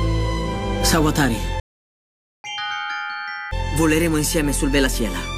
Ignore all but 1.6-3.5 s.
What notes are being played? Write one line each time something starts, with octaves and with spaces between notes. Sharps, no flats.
G#5 C7 D7 F7 G7
G#5 D#6 F#6 G#6 A#6
F6 G6 C#7
F6 G#6 A6 D7
G6
B6